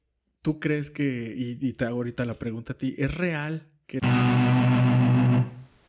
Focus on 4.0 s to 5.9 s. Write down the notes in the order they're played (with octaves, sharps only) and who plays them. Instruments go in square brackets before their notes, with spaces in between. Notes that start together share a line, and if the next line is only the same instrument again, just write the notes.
[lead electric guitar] C2 B2